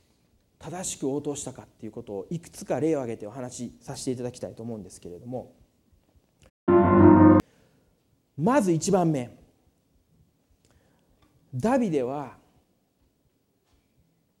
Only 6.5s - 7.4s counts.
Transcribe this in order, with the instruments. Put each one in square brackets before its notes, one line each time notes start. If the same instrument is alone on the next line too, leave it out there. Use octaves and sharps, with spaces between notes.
[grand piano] G2 [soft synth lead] F4
[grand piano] G1 [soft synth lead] F4
[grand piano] G1 [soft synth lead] D#4
[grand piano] F3 [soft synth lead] D#4